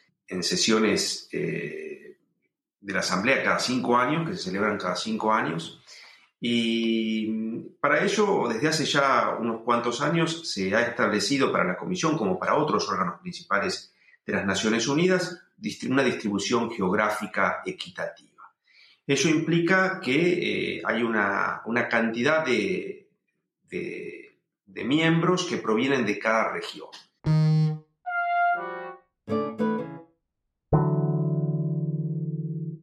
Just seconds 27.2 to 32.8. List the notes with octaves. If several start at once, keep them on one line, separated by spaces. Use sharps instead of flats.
D#3
F5
F3 G3 F#4
A2 C#3 A3 D4 D5
E3 A3 B3 D4 B4
C#3 E3
D3 E3 F#3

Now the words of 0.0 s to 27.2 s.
en sesiones de la Asamblea cada cinco años, que se celebran cada cinco años. Y para ello, desde hace ya unos cuantos años, se ha establecido para la Comisión, como para otros órganos principales de las Naciones Unidas, una distribución geográfica equitativa. Eso implica que eh, hay una, cantidad de, de, miembros que provienen de cada región.